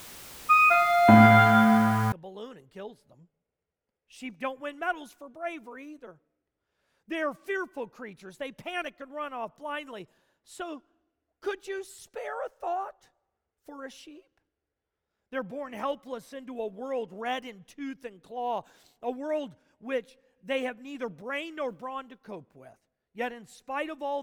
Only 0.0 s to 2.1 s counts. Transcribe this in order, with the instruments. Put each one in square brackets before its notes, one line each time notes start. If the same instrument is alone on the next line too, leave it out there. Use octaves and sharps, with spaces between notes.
[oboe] D#6
F5
[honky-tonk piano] A2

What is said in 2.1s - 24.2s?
a balloon and kills them. Sheep don't win medals for bravery either. They are fearful creatures. They panic and run off blindly. So, could you spare a thought for a sheep? They're born helpless into a world red in tooth and claw, a world which they have neither brain nor brawn to cope with. Yet, in spite of all